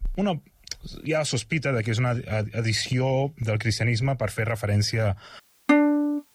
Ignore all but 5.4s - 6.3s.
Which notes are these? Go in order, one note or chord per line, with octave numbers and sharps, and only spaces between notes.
D4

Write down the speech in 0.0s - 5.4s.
una hi ha sospita de que és una edició del cristianisme per fer referència